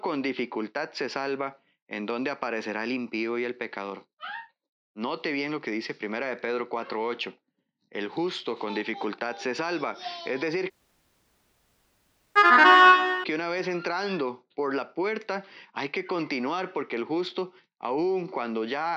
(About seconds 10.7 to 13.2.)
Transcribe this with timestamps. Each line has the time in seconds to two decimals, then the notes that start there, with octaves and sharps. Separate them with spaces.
12.36 G#4
12.44 F4
12.51 B3
12.58 D#4
12.65 F#4